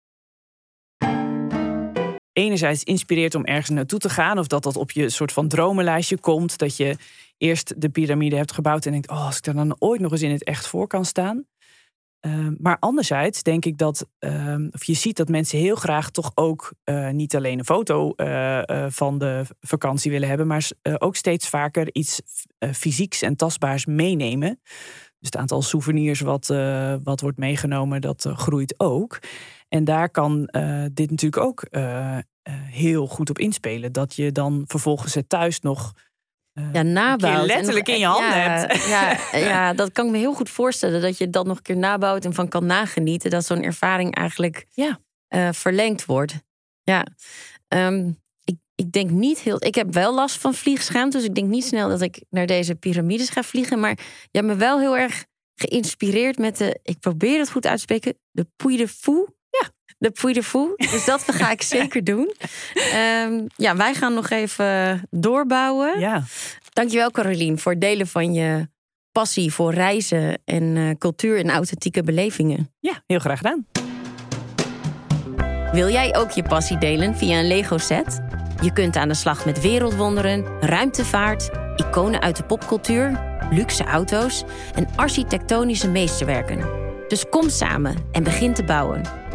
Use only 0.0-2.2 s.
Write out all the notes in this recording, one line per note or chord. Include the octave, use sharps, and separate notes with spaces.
D3 A#3 G5
D#2 A3 D#4
F3 G4 B4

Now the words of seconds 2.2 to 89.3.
enerzijds inspireert om ergens naartoe te gaan. Of dat dat op je soort van dromenlijstje komt. Dat je eerst de piramide hebt gebouwd en denkt: oh, als ik daar dan ooit nog eens in het echt voor kan staan. Ehm, maar anderzijds denk ik dat, ehm, of je ziet dat mensen heel graag toch ook eh, niet alleen een foto eh, eh, van de vakantie willen hebben, maar ook steeds vaker iets fysieks en tastbaars meenemen. Dus het aantal souvenirs wat, wat wordt meegenomen, dat groeit ook. En daar kan dit natuurlijk ook heel goed op inspelen. Dat je dan vervolgens het thuis nog ja, nabouwt. letterlijk in je handen hebt. Ja, ja, dat kan ik me heel goed voorstellen. Dat je dat nog een keer nabouwt en van kan nagenieten. Dat zo'n ervaring eigenlijk ja. Uh, verlengd wordt. Ja, ehm, ik, ik denk niet heel. Ik heb wel last van vliegschaamte. Dus ik denk niet snel dat ik naar deze piramides ga vliegen. Maar je hebt me wel heel erg geïnspireerd met de. Ik probeer het goed uit te spreken. De Puy de Fou de Puy de Fou. Dus dat ga ik zeker doen. Um, ja, wij gaan nog even doorbouwen. Ja. Dankjewel Caroline voor het delen van je passie voor reizen en uh, cultuur en authentieke belevingen. Ja, heel graag gedaan. Wil jij ook je passie delen via een Lego set? Je kunt aan de slag met wereldwonderen, ruimtevaart, iconen uit de popcultuur, luxe auto's en architectonische meesterwerken. Dus kom samen en begin te bouwen.